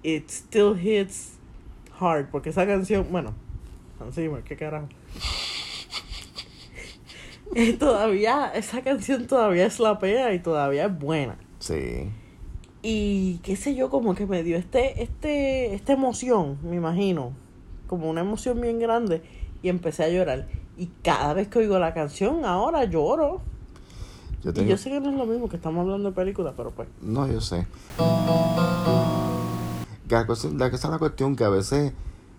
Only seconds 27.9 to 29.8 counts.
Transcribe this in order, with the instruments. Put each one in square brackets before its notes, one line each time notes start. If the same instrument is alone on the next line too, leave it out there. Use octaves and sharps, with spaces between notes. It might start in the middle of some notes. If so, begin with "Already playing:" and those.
[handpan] A#2 F#3 A#3 D#4 [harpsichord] E3
[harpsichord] E3
F3
[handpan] A#2 F3 A#3 D#4 F#4 [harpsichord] E3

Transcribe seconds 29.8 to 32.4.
La, cosa- la que está la cuestión que a veces